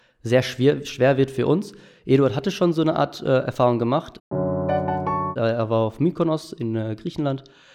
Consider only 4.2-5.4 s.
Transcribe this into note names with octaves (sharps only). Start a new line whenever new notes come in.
F#2 D3 F#3 C#4
D5 F#5
F#5 A5
A5 C#6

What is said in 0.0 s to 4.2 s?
sehr schwer, schwer wird für uns. Eduard hatte schon so eine Art äh, Erfahrung gemacht.